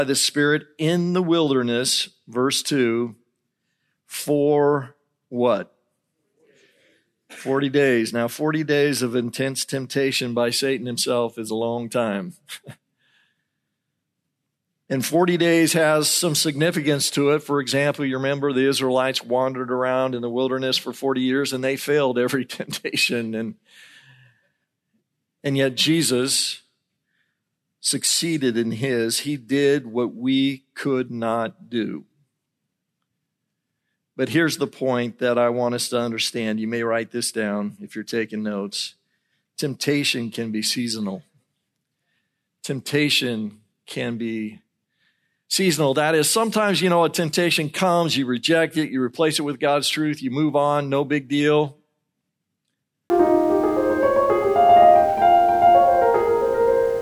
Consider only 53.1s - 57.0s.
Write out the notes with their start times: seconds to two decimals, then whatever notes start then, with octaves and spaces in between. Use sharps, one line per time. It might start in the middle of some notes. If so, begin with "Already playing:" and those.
Already playing: F4 G4
53.19 D#4
53.50 G4
53.63 G#4
53.76 C5
53.90 C5
54.03 C#5
54.16 C#5
54.30 G#4
54.42 G4
54.56 F5
54.69 F5
54.76 D#5
54.82 F5
54.96 G5
55.17 G5
55.22 F5
55.49 G5
55.62 F5
55.75 C#5
55.88 C5
56.01 A#4
56.14 G#4
56.28 A#4
56.41 C5
56.54 A#4
56.67 C5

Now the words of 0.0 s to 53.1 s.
the Spirit in the wilderness, verse 2, for what? 40 days. Now, 40 days of intense temptation by Satan himself is a long time. And 40 days has some significance to it. For example, you remember the Israelites wandered around in the wilderness for 40 years and they failed every temptation. And, and yet Jesus succeeded in his. He did what we could not do. But here's the point that I want us to understand. You may write this down if you're taking notes. Temptation can be seasonal. Temptation can be seasonal. That is, sometimes, you know, a temptation comes, you reject it, you replace it with God's truth, you move on, no big deal.